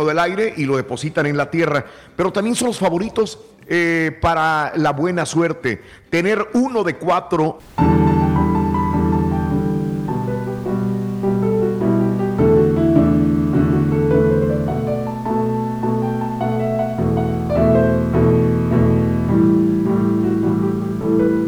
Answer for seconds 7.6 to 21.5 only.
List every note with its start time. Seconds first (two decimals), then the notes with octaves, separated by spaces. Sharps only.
7.78 E2 D3 G3 A5
7.93 A5
8.07 A5
8.21 G5
8.36 E2 D3 G3 B5
8.55 A5
8.74 B5
8.93 E2 D3 G3 A5
9.12 A5
9.31 G5
9.51 E2 D3 G3
10.08 B2 G3 A5
10.27 B4
10.47 G4
10.66 B2 G3 F#4
11.23 B2 G3 G4
11.42 A4
11.62 F#4
11.81 B2 G3 E4
12.00 G4
12.19 G4
12.38 E2 D3 A3 A4
12.57 F#4
12.76 E4
12.95 E2 D3 A3 D4
13.53 E2 D3 A3 F#4
13.72 F#4
13.92 A4
14.10 E2 D3 A3 B4
14.30 C5
14.42 C5
14.49 D5
14.68 B2 A3 F#5
14.87 D5
15.07 A5
15.25 B2 A3 A5
15.83 B2 A3 A5
16.02 G5
16.21 A5
16.40 B2 A3 F#5
16.60 E5
16.79 F#5
16.98 E2 B2 A3
17.17 F#5
17.50 D5
17.55 E2 B2 A3 E5
17.75 C5
18.13 E2 B2 A3 A4
18.71 E2 B2 A3
19.28 A2 E3 G3
19.85 A2 E3 G3 G4
20.24 F#4
20.43 A2 E3 G3 F#4
20.62 G4
20.82 G4
21.01 A2 E3 G3 A4
21.19 B4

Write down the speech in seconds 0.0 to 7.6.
del aire y lo depositan en la tierra. Pero también son los favoritos eh, para la buena suerte. Tener uno de cuatro,